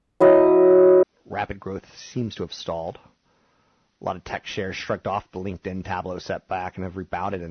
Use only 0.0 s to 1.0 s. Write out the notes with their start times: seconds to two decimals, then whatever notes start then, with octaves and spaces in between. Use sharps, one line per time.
0.20 F#3 E4 D#5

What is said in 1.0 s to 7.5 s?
Rapid growth seems to have stalled. A lot of tech shares shrugged off the LinkedIn Tableau setback and have rebounded in